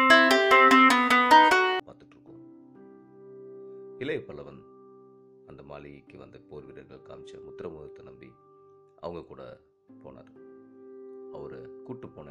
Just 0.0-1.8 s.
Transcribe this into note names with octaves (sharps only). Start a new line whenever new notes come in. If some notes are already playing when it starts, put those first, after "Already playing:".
Already playing: C4
E4
G4
C4
C4
B3
B3
D#4
F#4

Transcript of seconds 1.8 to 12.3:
பார்த்துட்ருக்கோம் இளைய பல்லவன் அந்த மாளிகைக்கு வந்த போர் வீரர்கள் காமிச்ச முத்திரமுகத்தை நம்பி அவங்க கூட போனார். அவரை கூட்டு போன